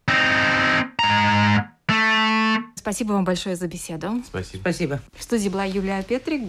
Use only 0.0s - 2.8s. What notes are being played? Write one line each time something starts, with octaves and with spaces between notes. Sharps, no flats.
C4 D#4
G#2 A#5
A3